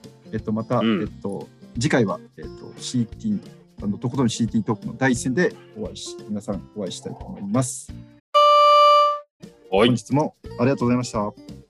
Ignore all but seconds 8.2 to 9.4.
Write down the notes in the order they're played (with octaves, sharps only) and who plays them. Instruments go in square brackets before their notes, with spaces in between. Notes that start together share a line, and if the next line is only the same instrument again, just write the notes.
[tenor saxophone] D5